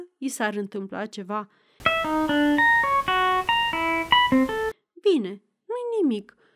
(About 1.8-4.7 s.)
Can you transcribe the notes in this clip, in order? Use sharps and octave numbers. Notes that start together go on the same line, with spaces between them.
E5
D#4
D4
A#5
C#5
F#4
A#5
E4
B5
C4
A4